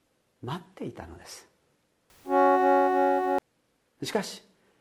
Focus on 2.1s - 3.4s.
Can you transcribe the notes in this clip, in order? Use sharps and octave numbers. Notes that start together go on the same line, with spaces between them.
C#4 F#4
C#4
C#4
C#4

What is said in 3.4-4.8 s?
しかし